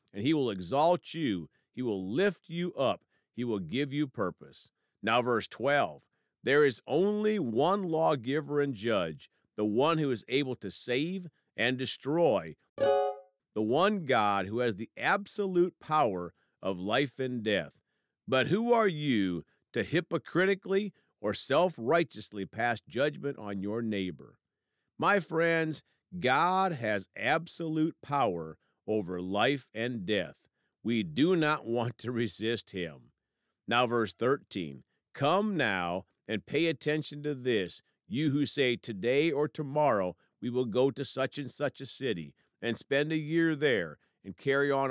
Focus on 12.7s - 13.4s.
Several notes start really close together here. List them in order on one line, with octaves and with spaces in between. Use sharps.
D5 C#5 F#5 G#4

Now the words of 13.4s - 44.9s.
the one God who has the absolute power of life and death. But who are you to hypocritically or self righteously pass judgment on your neighbor? My friends, God has absolute power over life and death. We do not want to resist him. Now, verse 13 Come now and pay attention to this, you who say, Today or tomorrow we will go to such and such a city and spend a year there and carry on